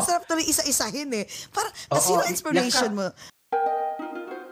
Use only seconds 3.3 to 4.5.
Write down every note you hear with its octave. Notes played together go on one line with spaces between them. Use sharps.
A#4 G5 G#5
D#5
D#4 F4
F4
F#4 C5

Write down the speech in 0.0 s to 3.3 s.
sarap tuloy isa-isahin eh. Parang, Oo, sino inspiration yan mo?